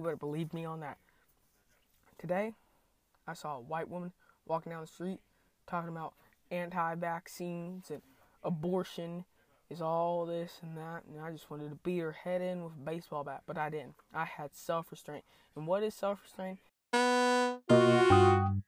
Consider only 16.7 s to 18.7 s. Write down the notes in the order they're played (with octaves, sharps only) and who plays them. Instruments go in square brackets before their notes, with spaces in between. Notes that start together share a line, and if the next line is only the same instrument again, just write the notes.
[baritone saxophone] B3
[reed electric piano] B2 A#3 D#5 [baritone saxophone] F4 [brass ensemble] F#4
[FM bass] G2 [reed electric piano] G5 D#6